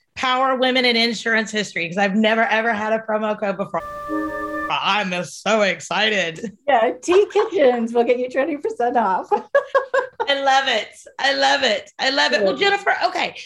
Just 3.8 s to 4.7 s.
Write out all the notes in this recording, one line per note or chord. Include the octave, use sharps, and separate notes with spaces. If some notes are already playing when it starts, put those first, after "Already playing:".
Already playing: D5 D6
D#4 G#4 C#5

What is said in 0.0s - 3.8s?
power women in insurance history because I've never ever had a promo code before.